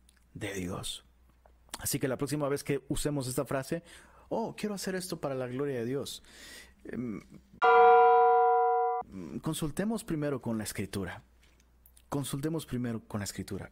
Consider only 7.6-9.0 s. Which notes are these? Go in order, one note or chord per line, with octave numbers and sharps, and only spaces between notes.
A#4 F#5 B5 D6 F6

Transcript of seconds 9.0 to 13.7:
consultemos primero con la escritura. Consultemos primero con la escritura.